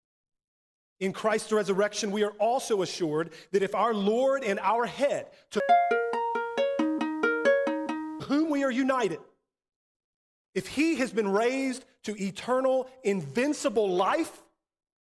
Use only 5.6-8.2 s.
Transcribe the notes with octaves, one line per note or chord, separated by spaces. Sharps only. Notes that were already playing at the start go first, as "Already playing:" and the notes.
Already playing: C#5
F5
A#4
A#5
A#4
C#5
D#4
D#4
A#4
C#5
D#4
D#4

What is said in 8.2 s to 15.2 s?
whom we are united, if he has been raised to eternal, invincible life,